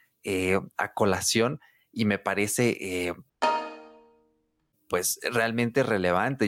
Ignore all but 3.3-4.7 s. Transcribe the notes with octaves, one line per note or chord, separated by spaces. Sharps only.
D#3 A#3 D#4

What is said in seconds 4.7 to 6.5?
pues realmente relevante.